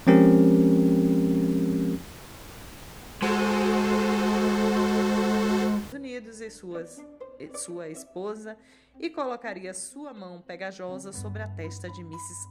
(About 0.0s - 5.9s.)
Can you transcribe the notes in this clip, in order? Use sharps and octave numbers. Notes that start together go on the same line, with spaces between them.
F3 G#3 C4 C#4 G4 A#4
G#3 F#4 A4 C5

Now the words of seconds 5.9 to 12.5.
Unidos e suas, sua esposa e colocaria sua mão pegajosa sobre a testa de Mrs.